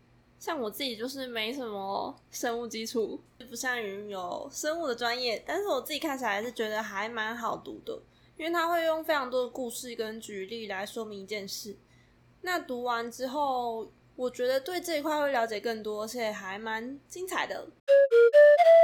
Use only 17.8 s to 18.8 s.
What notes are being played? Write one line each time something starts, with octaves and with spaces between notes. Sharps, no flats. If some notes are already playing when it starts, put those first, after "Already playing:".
C#5
A#4
D5
F5
E5